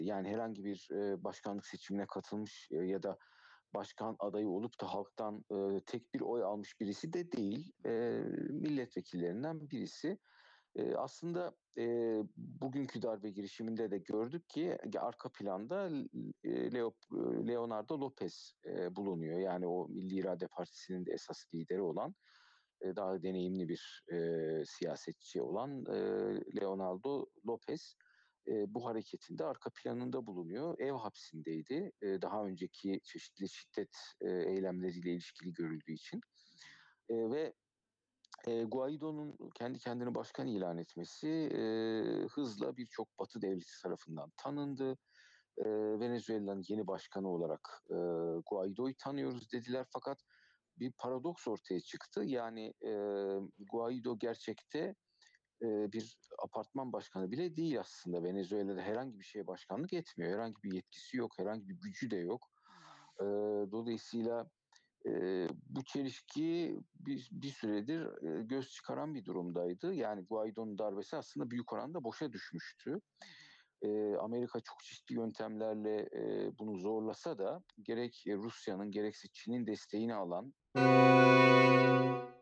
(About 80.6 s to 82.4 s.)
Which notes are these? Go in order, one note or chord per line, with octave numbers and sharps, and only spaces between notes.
C3 B3 F#4 B4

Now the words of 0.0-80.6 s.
Yani herhangi bir e, başkanlık seçimine katılmış e, ya da başkan adayı olup da halktan e, tek bir oy almış birisi de değil. E, milletvekillerinden birisi. E, aslında e, bugünkü darbe girişiminde de gördük ki arka planda e, Leo, Leonardo Lopez e, bulunuyor. Yani o Milli İrade Partisi'nin de esas lideri olan e, daha deneyimli bir e, siyasetçi olan e, Leonardo Lopez e, bu hareketin de arka planında bulunuyor. Ev hapsindeydi. E, daha önceki çeşitli şiddet e, eylemleriyle ilişkili görüldüğü için. E, ve e, Guaido'nun kendi kendini başkan ilan etmesi e, hızla birçok Batı devleti tarafından tanındı. E, Venezuela'nın yeni başkanı olarak e, Guaido'yu tanıyoruz dediler fakat bir paradoks ortaya çıktı. Yani e, Guaido gerçekte e, bir apartman başkanı bile değil aslında. Venezuela'da herhangi bir şeye başkanlık etmiyor. Herhangi bir yetkisi yok, herhangi bir gücü de yok. E, dolayısıyla e, bu çelişki bir, bir süredir e, göz çıkaran bir durumdaydı. Yani Guaido'nun darbesi aslında büyük oranda boşa düşmüştü. E, Amerika çok çeşitli yöntemlerle e, bunu zorlasa da gerek Rusya'nın gerekse Çin'in desteğini alan